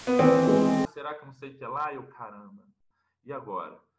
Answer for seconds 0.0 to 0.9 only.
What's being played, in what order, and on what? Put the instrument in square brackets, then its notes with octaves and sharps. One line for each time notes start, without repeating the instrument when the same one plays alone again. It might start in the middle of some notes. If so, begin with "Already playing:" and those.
[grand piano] B3
[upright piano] E3 [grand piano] C4
[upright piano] G#3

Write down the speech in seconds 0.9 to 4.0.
será que não sei o que lá? E eu, caramba, e agora?